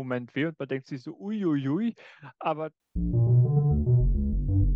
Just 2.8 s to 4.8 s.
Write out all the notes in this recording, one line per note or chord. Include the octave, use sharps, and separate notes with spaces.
A#1
A#2
B2
D3
D3
D2
B2
F#1
C#2
G1
G2
F#1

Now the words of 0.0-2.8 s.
Moment weh und man denkt sich so, uiuiui, aber